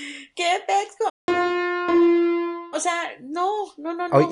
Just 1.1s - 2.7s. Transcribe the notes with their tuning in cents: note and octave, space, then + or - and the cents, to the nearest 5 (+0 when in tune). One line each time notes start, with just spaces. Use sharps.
F4 +20
F4 -40